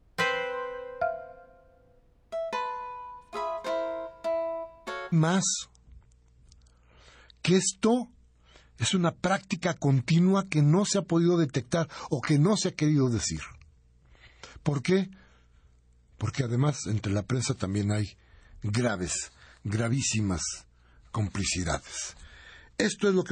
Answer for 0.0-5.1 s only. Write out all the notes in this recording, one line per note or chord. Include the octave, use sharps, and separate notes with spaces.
C4 B4 C5
E5 F5 F6
E5
B4 A5 C6
F4 G#4 E5 B5
E4 F#4 A#4 C5
E4
F#4 A4 C#5 F5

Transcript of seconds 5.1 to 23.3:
más, que esto es una práctica continua que no se ha podido detectar o que no se ha querido decir. ¿Por qué? Porque además entre la prensa también hay graves, gravísimas complicidades. Esto es lo que